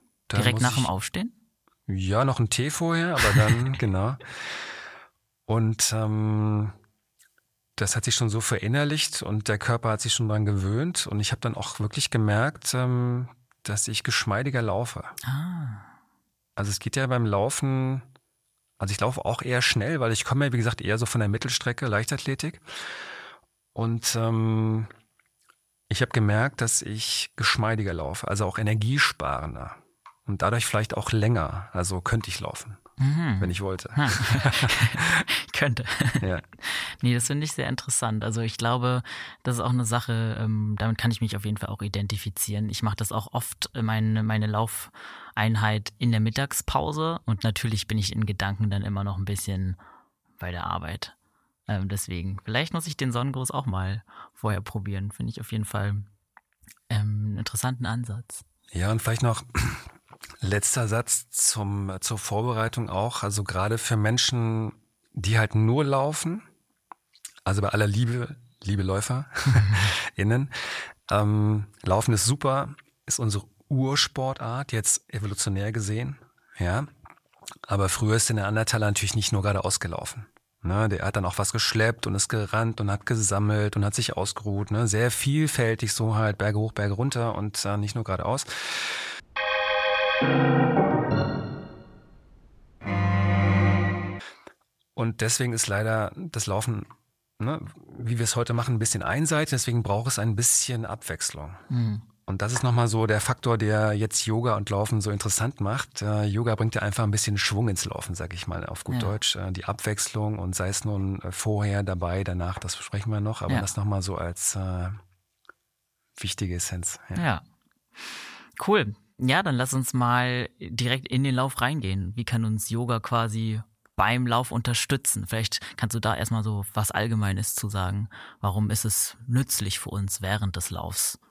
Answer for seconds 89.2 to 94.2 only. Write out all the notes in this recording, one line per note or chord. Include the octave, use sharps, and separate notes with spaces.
C5 D#5 G#5 C#6
C#3 E3 B3 C4 A#4
D3 D#3 G3 C4 F#4
B2 D#4
G#2 C#3 F#3 A3 F6
G2 F3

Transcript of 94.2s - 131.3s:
Und deswegen ist leider das Laufen, ne, wie wir es heute machen, ein bisschen einseitig. Deswegen braucht es ein bisschen Abwechslung. Mhm. Und das ist nochmal so der Faktor, der jetzt Yoga und Laufen so interessant macht. Äh, Yoga bringt ja einfach ein bisschen Schwung ins Laufen, sag ich mal, auf gut ja. Deutsch. Äh, die Abwechslung und sei es nun äh, vorher, dabei, danach, das besprechen wir noch, aber ja. das nochmal so als äh, wichtige Essenz. Ja. ja. Cool. Ja, dann lass uns mal direkt in den Lauf reingehen. Wie kann uns Yoga quasi beim Lauf unterstützen? Vielleicht kannst du da erstmal so was Allgemeines zu sagen. Warum ist es nützlich für uns während des Laufs,